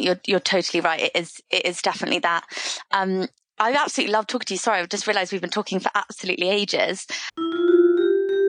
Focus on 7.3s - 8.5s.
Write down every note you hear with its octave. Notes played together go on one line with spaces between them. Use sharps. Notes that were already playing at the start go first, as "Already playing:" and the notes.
E4
F4
F#4
G4
G4